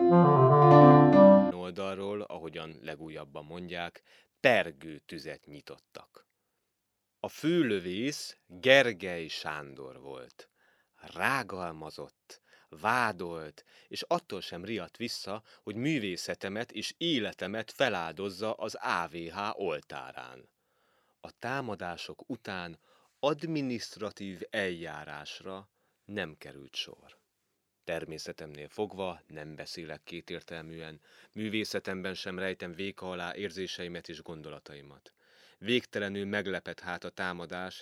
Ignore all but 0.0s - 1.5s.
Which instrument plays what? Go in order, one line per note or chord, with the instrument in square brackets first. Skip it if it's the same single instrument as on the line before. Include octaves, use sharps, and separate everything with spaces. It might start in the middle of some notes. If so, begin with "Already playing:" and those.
Already playing: [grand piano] C4 F4
[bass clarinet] F3
D3
C3
D3
[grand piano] F4
D4
C4
D4
[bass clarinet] G3 [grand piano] D4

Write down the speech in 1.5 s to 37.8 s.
oldalról, ahogyan legújabban mondják, pergő tüzet nyitottak. A főlövész Gergely Sándor volt. Rágalmazott, vádolt, és attól sem riadt vissza, hogy művészetemet és életemet feláldozza az AVH oltárán. A támadások után administratív eljárásra nem került sor. Természetemnél fogva nem beszélek kétértelműen, művészetemben sem rejtem véka alá érzéseimet és gondolataimat. Végtelenül meglepet hát a támadás,